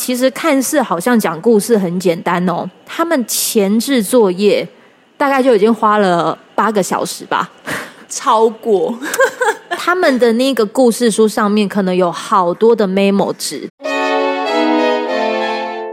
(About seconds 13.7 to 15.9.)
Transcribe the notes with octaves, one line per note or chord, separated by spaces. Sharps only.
C#4 F#4 A4 D#5
B3 D#4 G#4 E5
D#5
A3 C4 F4 A4 D#5
G#5